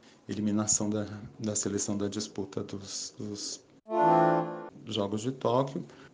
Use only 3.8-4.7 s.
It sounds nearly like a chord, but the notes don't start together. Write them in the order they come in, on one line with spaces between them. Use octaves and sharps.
A3 F4 D4 E3 C4